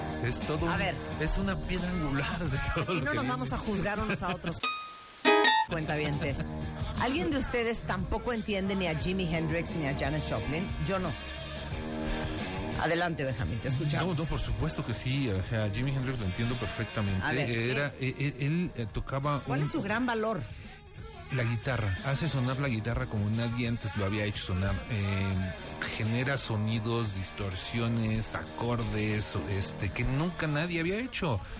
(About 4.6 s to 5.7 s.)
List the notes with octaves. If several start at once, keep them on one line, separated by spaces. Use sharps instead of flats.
D#6
D#4 E4 G#4
A5 A#5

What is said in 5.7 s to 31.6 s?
cuentavientes. ¿Alguien de ustedes tampoco entiende ni a Jimi Hendrix ni a Janis Joplin? Yo no. Adelante, Benjamín, te No, escuchamos. no, por supuesto que sí. O sea, Jimi Hendrix lo entiendo perfectamente. Ver, Era, eh, eh, él eh, tocaba ¿Cuál un- es su gran valor? la guitarra. Hace sonar la guitarra como nadie antes lo había hecho sonar. Eh, genera sonidos, distorsiones, acordes, este, que nunca nadie había hecho.